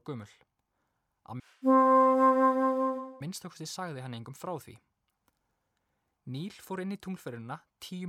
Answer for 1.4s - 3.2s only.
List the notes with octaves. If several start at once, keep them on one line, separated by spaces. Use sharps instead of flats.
C4